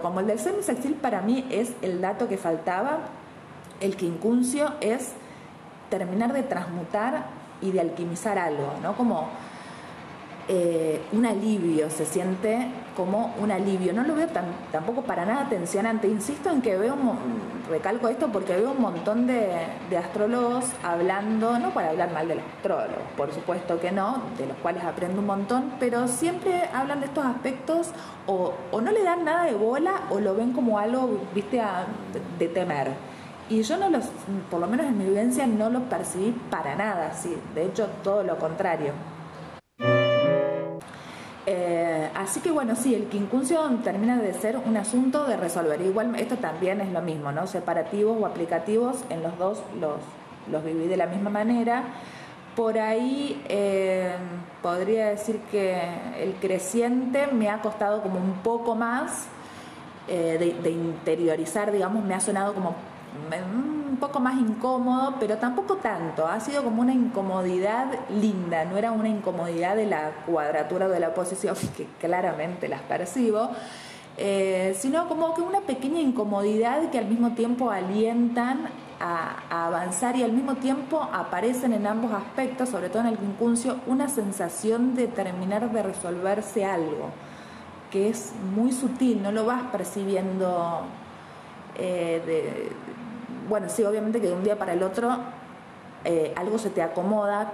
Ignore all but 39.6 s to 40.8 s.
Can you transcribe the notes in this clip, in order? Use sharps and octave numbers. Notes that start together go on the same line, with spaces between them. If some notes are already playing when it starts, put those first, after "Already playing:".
B2 C4 D5
C#3 E3